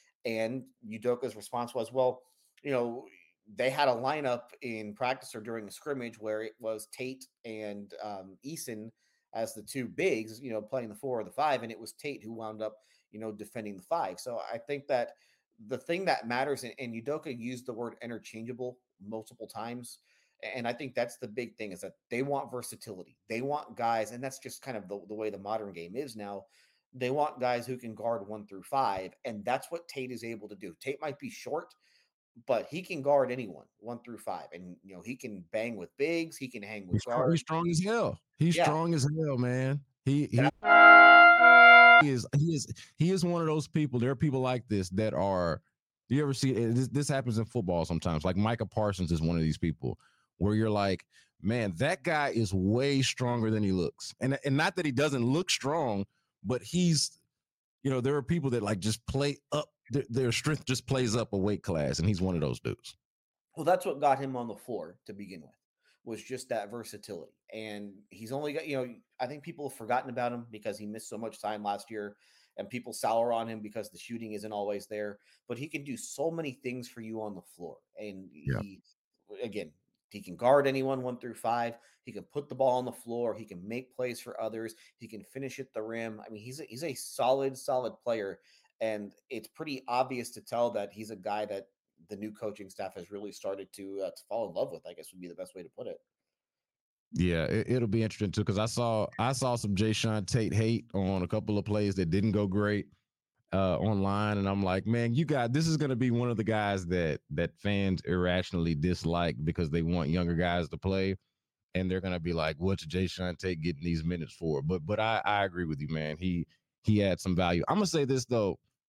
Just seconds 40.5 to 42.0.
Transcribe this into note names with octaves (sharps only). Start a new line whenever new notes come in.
G#3 C4 E4 F5
B3 E4 F5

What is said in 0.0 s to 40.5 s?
And Udoka's response was, well, you know. They had a lineup in practice or during the scrimmage where it was Tate and um, Eason as the two bigs, you know, playing the four or the five, and it was Tate who wound up, you know, defending the five. So I think that the thing that matters, and, and Udoka used the word interchangeable multiple times. And I think that's the big thing is that they want versatility. They want guys, and that's just kind of the, the way the modern game is now. They want guys who can guard one through five, and that's what Tate is able to do. Tate might be short, but he can guard anyone one through five, and you know he can bang with bigs. He can hang with he's guards. He's strong as hell. He's yeah. strong as hell, man. He he yeah.